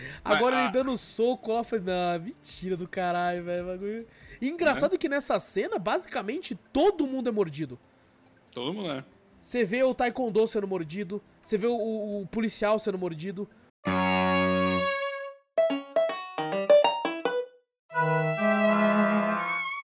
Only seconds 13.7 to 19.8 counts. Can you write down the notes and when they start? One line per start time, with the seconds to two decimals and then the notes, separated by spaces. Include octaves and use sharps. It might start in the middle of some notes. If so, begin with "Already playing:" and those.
13.87 F#2 C#5
15.58 E5
15.70 C#4
15.96 E5
16.09 F#4
16.38 D#3
16.52 G3
16.70 D5
16.84 A#5
17.05 E4
17.25 B4
17.94 D#3 B4 E5
18.38 G#3 G4
18.66 E3 F3
19.40 C#6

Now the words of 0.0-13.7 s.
Agora ah. ele dando soco lá, eu falei, não, mentira do caralho, velho. E engraçado que nessa cena, basicamente, todo mundo é mordido. Todo mundo é. Você vê o Taekwondo sendo mordido, você vê o, o- o policial sendo mordido,